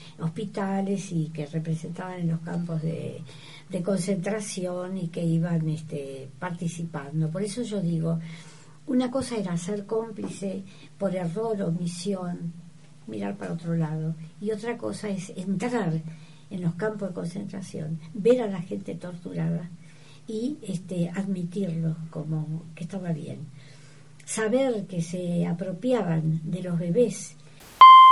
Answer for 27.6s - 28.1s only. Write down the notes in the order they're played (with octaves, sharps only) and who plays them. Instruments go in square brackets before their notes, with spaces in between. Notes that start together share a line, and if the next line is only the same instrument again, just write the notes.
[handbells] C6